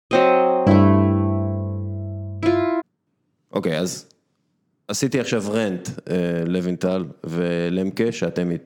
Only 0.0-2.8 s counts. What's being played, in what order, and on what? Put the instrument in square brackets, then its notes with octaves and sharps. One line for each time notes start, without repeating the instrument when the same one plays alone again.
[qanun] F#3 C4 D#5
[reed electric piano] G2 [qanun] A3 E4
[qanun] E4 F4